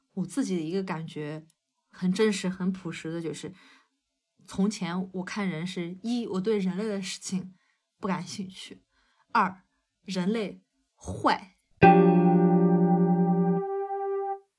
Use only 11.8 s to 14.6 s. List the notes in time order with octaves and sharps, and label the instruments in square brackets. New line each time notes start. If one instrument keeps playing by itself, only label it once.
[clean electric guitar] F3 F#3 D4 [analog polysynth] G4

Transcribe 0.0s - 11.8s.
我自己的一个感觉很真实、很朴实的就是，从前我看人是一，我对人类的事情不感兴趣；二，人类坏，